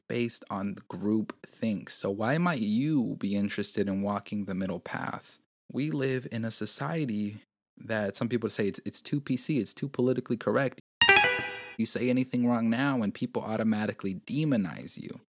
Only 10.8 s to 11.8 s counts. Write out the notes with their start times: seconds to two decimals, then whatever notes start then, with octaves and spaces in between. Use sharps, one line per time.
11.01 A#5
11.09 G4
11.16 G#5
11.24 B4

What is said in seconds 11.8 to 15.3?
You say anything wrong now and people automatically demonize you.